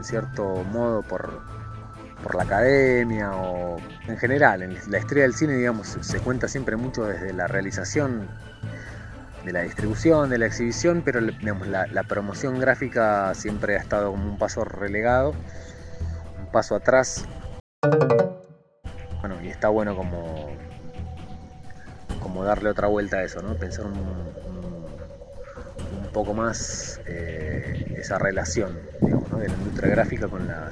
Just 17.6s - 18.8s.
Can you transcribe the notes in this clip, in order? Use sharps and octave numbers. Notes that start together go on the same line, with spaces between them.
D3
D#3
C3
A#2
F#3